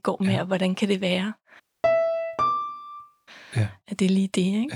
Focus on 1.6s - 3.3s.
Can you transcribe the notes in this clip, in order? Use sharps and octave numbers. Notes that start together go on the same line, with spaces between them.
E5
D6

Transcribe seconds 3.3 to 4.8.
ja. at det er lige det, ikke?